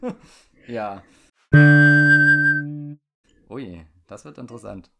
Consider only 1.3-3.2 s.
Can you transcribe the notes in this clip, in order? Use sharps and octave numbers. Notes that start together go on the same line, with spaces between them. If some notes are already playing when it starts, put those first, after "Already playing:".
D3 G6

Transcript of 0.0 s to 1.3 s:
ja,